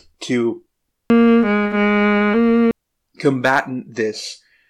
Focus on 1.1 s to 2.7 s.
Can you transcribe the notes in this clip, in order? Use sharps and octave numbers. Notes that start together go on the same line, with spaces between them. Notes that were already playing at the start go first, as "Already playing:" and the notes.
Already playing: A#3
G#3
G#3
A#3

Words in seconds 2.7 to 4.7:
combatant this